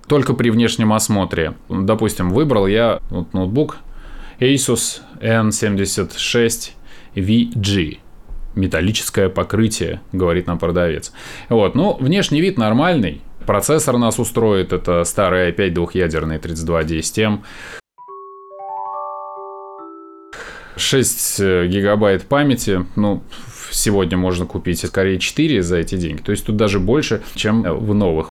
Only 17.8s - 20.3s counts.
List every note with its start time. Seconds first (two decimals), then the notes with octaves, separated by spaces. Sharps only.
17.98 B5
18.08 G4 C#6
18.51 D5
18.59 G5
18.68 A5
18.77 B5
18.85 C#6
18.93 D5 D6
19.36 G4
19.78 E4 E6